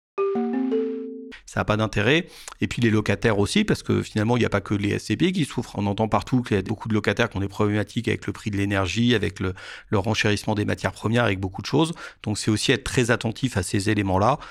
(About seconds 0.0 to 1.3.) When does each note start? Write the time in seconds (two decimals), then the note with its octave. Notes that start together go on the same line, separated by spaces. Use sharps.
0.18 G4
0.35 A#3
0.53 C4
0.72 A4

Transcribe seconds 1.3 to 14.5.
Ça n'a pas d'intérêt et puis les locataires aussi, parce que finalement, il n'y a pas que les SCP qui souffrent. On entend partout qu'il y a beaucoup de locataires qui ont des problématiques avec le prix de l'énergie, avec le, renchérissement des matières premières, avec beaucoup de choses. Donc c'est aussi être très attentif à ces éléments-là.